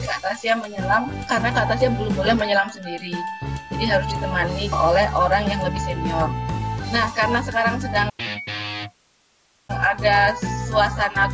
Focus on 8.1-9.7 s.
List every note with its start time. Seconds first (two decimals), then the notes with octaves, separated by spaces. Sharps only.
8.20 A#2
8.25 G#2
8.48 G#2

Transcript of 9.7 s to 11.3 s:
ada suasana